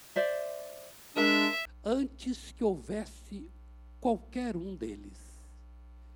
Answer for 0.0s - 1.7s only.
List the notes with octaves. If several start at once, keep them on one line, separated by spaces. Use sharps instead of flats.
C5 D5 E5
G#3 D4 A#4 E5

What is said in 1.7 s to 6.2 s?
antes que houvesse qualquer um deles.